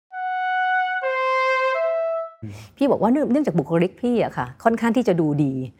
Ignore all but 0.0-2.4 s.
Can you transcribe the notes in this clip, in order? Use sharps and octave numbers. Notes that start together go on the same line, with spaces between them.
F#5
C5
E5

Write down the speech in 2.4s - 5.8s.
พี่บอกว่าเนื่องเนื่องจากบุคลิกพี่อะค่ะค่อนข้างที่จะดูดี